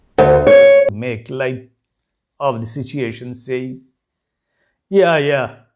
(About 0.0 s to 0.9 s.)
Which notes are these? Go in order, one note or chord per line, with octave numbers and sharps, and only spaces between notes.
D2
C#5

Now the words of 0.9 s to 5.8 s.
make light of the situation, saying, Yeah, yeah,